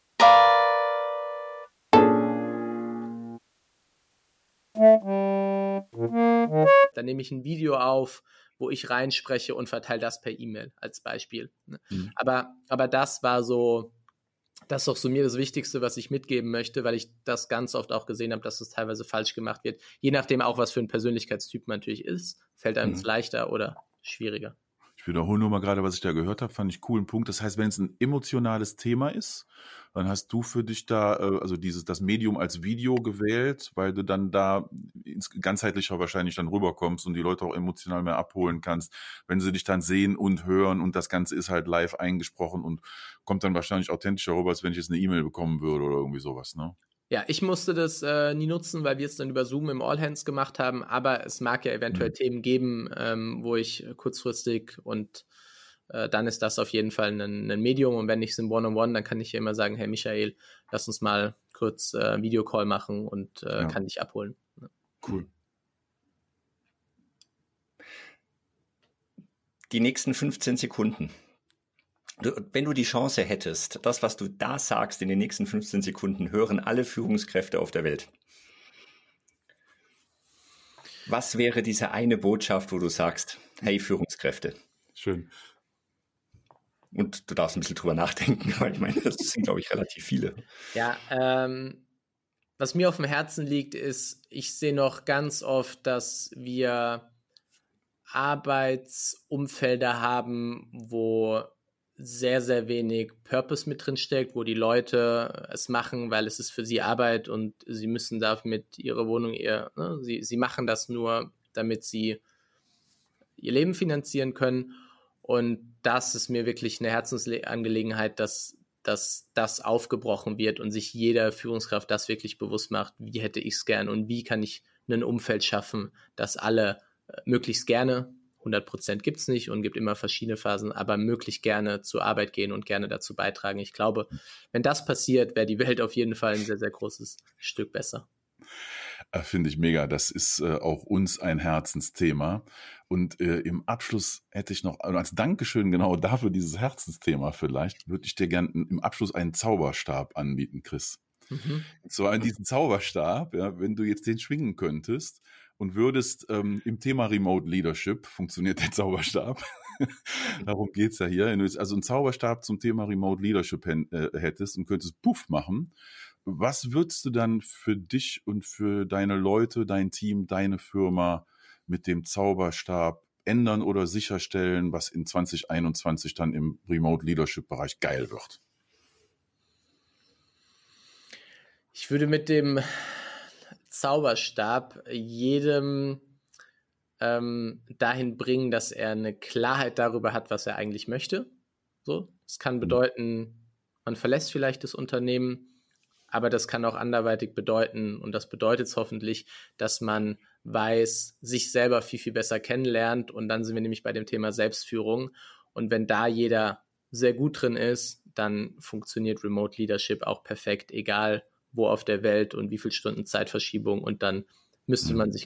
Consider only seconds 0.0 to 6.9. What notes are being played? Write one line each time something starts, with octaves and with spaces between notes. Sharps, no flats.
A#4 B4 D5 F5
A#2 C#4 D4 G#4 A4
A3
G3
A#2
A#3
D#3
C#5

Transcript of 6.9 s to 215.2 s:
dann nehme ich ein Video auf, wo ich reinspreche und verteile das per E-Mail als Beispiel. Ne? Mhm. Aber, aber das war so, das ist doch so mir das Wichtigste, was ich mitgeben möchte, weil ich das ganz oft auch gesehen habe, dass es teilweise falsch gemacht wird. Je nachdem auch, was für ein Persönlichkeitstyp man natürlich ist, fällt einem es mhm. leichter oder schwieriger. Ich wiederhole nur mal gerade, was ich da gehört habe, fand ich coolen Punkt. Das heißt, wenn es ein emotionales Thema ist, dann hast du für dich da, äh, also dieses, das Medium als Video gewählt, weil du dann da ganzheitlicher wahrscheinlich dann rüberkommst und die Leute auch emotional mehr abholen kannst, wenn sie dich dann sehen und hören und das Ganze ist halt live eingesprochen und kommt dann wahrscheinlich authentischer rüber, als wenn ich jetzt eine E-Mail bekommen würde oder irgendwie sowas, ne? Ja, ich musste das äh, nie nutzen, weil wir es dann über Zoom im All Hands gemacht haben, aber es mag ja eventuell mhm. Themen geben, ähm, wo ich kurzfristig und äh, dann ist das auf jeden Fall ein, ein Medium und wenn ich es im One-on-One, dann kann ich ja immer sagen, hey Michael, lass uns mal kurz äh, Videocall machen und äh, ja. kann dich abholen. Cool. Die nächsten 15 Sekunden wenn du die Chance hättest, das, was du da sagst in den nächsten 15 Sekunden, hören alle Führungskräfte auf der Welt. Was wäre diese eine Botschaft, wo du sagst, hey Führungskräfte? Schön. Und du darfst ein bisschen drüber nachdenken, weil ich meine, das sind, glaube ich, relativ viele. Ja, ähm, was mir auf dem Herzen liegt, ist, ich sehe noch ganz oft, dass wir Arbeitsumfelder haben, wo sehr, sehr wenig Purpose mit drin steckt, wo die Leute es machen, weil es ist für sie Arbeit und sie müssen damit ihre Wohnung eher, ne, sie, sie machen das nur, damit sie ihr Leben finanzieren können. Und das ist mir wirklich eine Herzensangelegenheit, dass, dass das aufgebrochen wird und sich jeder Führungskraft das wirklich bewusst macht, wie hätte ich es gern und wie kann ich ein Umfeld schaffen, dass alle äh, möglichst gerne 100 Prozent gibt's nicht und gibt immer verschiedene Phasen, aber möglichst gerne zur Arbeit gehen und gerne dazu beitragen. Ich glaube, wenn das passiert, wäre die Welt auf jeden Fall ein sehr, sehr großes Stück besser. Äh, Finde ich mega. Das ist äh, auch uns ein Herzensthema. Und äh, im Abschluss hätte ich noch, also als Dankeschön genau dafür dieses Herzensthema vielleicht, würde ich dir gerne im Abschluss einen Zauberstab anbieten, Chris. Mhm. So an diesen Zauberstab, ja, wenn du jetzt den schwingen könntest und würdest ähm, im Thema Remote Leadership, funktioniert der Zauberstab, darum geht's ja hier, wenn du jetzt also einen Zauberstab zum Thema Remote Leadership äh, hättest und könntest Puff machen, was würdest du dann für dich und für deine Leute, dein Team, deine Firma mit dem Zauberstab ändern oder sicherstellen, was in 2021 dann im Remote Leadership Bereich geil wird? Ich würde mit dem Zauberstab jedem ähm, dahin bringen, dass er eine Klarheit darüber hat, was er eigentlich möchte. So, es kann mhm. bedeuten, man verlässt vielleicht das Unternehmen, aber das kann auch anderweitig bedeuten, und das bedeutet es hoffentlich, dass man weiß, sich selber viel, viel besser kennenlernt. Und dann sind wir nämlich bei dem Thema Selbstführung. Und wenn da jeder sehr gut drin ist, dann funktioniert Remote Leadership auch perfekt, egal wo auf der Welt und wie viel Stunden Zeitverschiebung und dann müsste man mhm. sich,